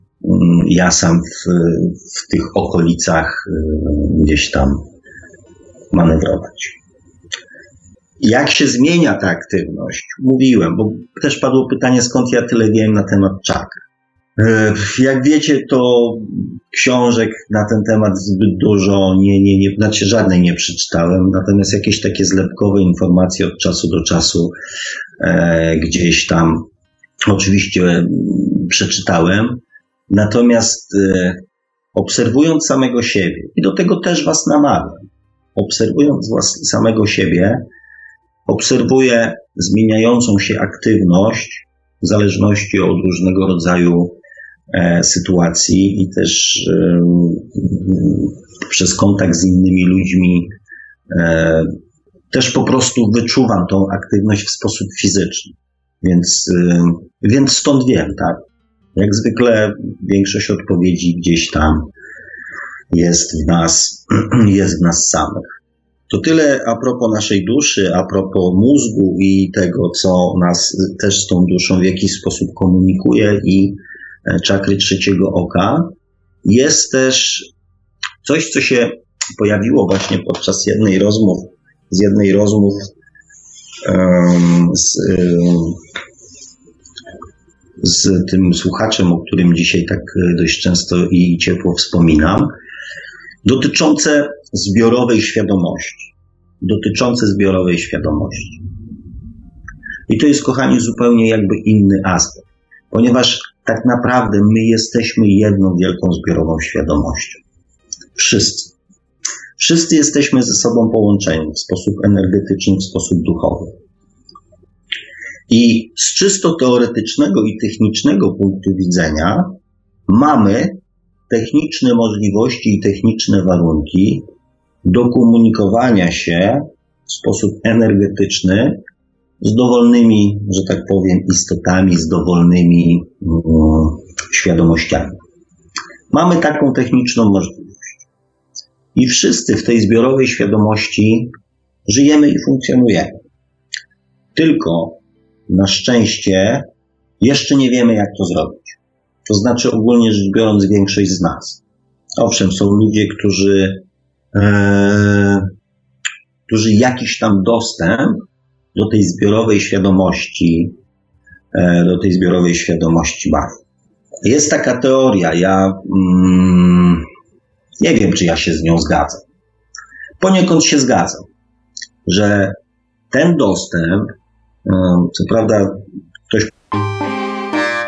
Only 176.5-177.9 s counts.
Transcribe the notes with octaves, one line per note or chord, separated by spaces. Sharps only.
G#2 G4 A5 C6
G#3 C4 D4
A#2 D#4 D5